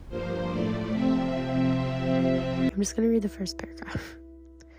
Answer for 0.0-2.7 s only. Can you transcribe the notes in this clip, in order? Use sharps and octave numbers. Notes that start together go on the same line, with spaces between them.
G2 F3 A#3 C5
A2 F3 A3 D5
C3 F3 C4 E5